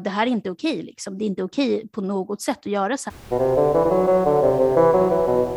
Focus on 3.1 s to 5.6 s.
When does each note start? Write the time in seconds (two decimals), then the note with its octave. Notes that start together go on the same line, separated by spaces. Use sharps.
3.31 B2
3.39 C3
3.56 D3
3.74 E3
3.85 E3
3.90 F#3
4.07 F#3
4.25 D3
4.42 C3
4.59 C3
4.76 E3
4.93 F#3
5.10 E3
5.27 B2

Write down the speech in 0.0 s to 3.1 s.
det här är inte okej liksom, det är inte okej på något sätt att göra så